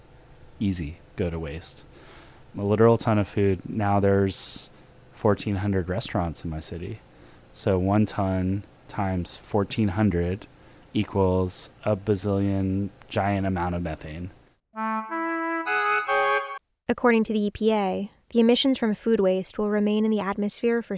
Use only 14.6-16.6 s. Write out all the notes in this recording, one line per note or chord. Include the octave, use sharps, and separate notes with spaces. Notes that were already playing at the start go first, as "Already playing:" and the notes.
A3
E4
G#4 F#5 D#6 E6
G#4 C#5 G5 C#6